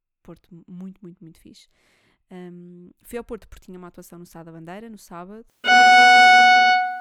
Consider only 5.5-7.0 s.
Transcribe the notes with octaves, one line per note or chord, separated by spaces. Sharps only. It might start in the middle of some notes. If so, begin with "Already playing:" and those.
F#5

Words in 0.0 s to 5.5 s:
Porto muito, muito, muito fixe. Um, fui ao Porto porque tinha uma atuação no Sá da Bandeira no sábado.